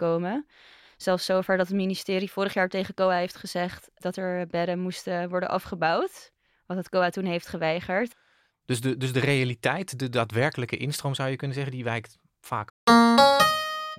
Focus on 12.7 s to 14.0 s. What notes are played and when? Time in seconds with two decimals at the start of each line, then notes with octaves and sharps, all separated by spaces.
12.88 A#3
13.18 C#4
13.40 D#5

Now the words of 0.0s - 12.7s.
komen. Zelfs zover dat het ministerie vorig jaar tegen COA heeft gezegd dat er bedden moesten worden afgebouwd. Wat het COA toen heeft geweigerd. Dus de, dus de realiteit, de daadwerkelijke instroom zou je kunnen zeggen, die wijkt vaak